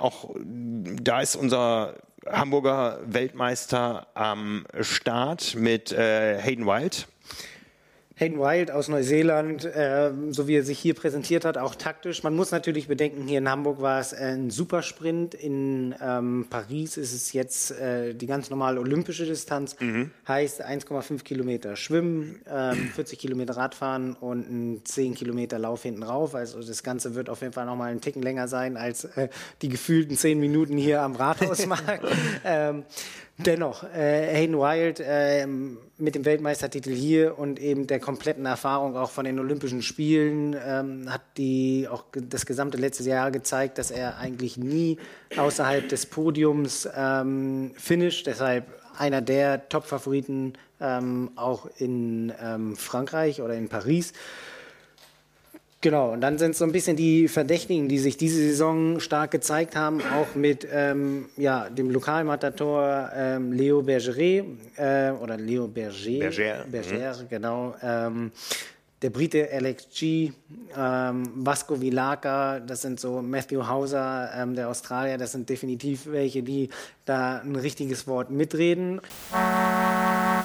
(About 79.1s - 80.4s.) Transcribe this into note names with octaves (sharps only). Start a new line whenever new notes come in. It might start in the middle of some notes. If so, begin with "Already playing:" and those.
F#3 A3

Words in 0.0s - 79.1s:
Auch da ist unser Hamburger Weltmeister am Start mit äh, Hayden Wild. Hayden Wild aus Neuseeland, äh, so wie er sich hier präsentiert hat, auch taktisch. Man muss natürlich bedenken, hier in Hamburg war es ein Supersprint. In ähm, Paris ist es jetzt äh, die ganz normale olympische Distanz. Mhm. Heißt 1,5 Kilometer Schwimmen, ähm, 40 Kilometer Radfahren und ein 10 Kilometer Lauf hinten rauf. Also das Ganze wird auf jeden Fall nochmal einen Ticken länger sein als äh, die gefühlten 10 Minuten hier am Rathausmarkt. ähm, Dennoch, äh, Hayden Wild äh, mit dem Weltmeistertitel hier und eben der kompletten Erfahrung auch von den Olympischen Spielen ähm, hat die auch das gesamte letzte Jahr gezeigt, dass er eigentlich nie außerhalb des Podiums ähm, finisht. Deshalb einer der Top-Favoriten ähm, auch in ähm, Frankreich oder in Paris. Genau, und dann sind es so ein bisschen die Verdächtigen, die sich diese Saison stark gezeigt haben, auch mit ähm, ja, dem Lokalmatator ähm, Leo Bergeret äh, oder Leo Berger, Berger, Berger mhm. genau. Ähm, der Brite Alex G, ähm, Vasco Vilaka, das sind so Matthew Hauser, ähm, der Australier, das sind definitiv welche, die da ein richtiges Wort mitreden.